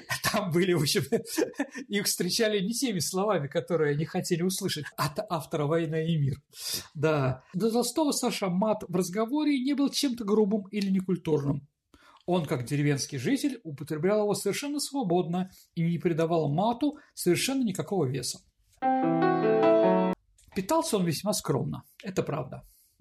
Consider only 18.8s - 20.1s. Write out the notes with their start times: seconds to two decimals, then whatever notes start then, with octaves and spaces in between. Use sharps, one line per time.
18.82 C4
19.03 E3
19.22 F#4
19.43 A3
19.63 E4
19.83 F#3